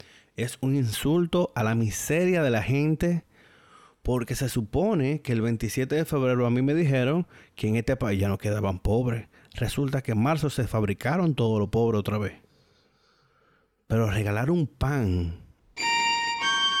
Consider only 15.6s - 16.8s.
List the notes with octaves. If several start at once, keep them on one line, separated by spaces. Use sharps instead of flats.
A#5 D7
C#6 G6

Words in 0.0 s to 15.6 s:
es un insulto a la miseria de la gente porque se supone que el 27 de febrero a mí me dijeron que en este país ya no quedaban pobres. Resulta que en marzo se fabricaron todo lo pobre otra vez. Pero regalar un pan.